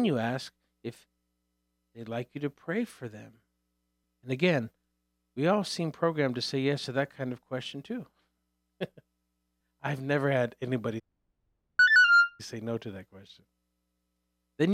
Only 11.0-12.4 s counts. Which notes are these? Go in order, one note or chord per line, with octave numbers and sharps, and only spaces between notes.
F#6
A6
F#6
F6